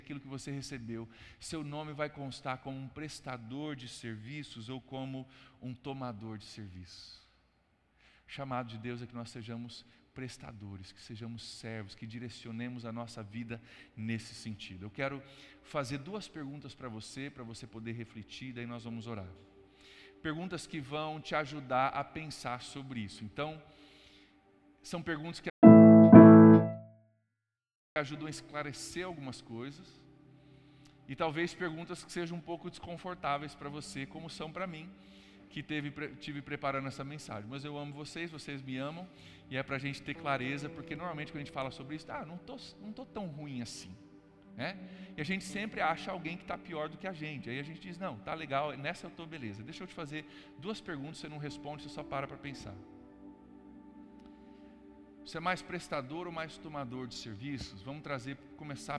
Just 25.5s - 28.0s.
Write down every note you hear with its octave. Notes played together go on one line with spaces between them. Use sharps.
A2 E3 A3 E4 E5
A2 E3 A3 E4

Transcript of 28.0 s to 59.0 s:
ajudam a esclarecer algumas coisas. E talvez perguntas que sejam um pouco desconfortáveis para você, como são para mim, que teve, tive preparando essa mensagem. Mas eu amo vocês, vocês me amam, e é para a gente ter clareza, porque normalmente quando a gente fala sobre isso, ah, não estou não tô tão ruim assim. Né? E a gente sempre acha alguém que está pior do que a gente. Aí a gente diz, não, tá legal, nessa eu estou beleza. Deixa eu te fazer duas perguntas, você não responde, você só para para pensar. Você é mais prestador ou mais tomador de serviços? Vamos trazer, começar